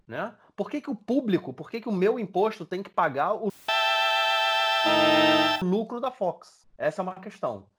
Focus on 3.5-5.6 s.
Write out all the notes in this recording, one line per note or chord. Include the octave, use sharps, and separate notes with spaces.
E5 G5 A5
A2 D#3 D#4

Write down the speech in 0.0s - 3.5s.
Né? Por que, que o público, por que, que o meu imposto tem que pagar o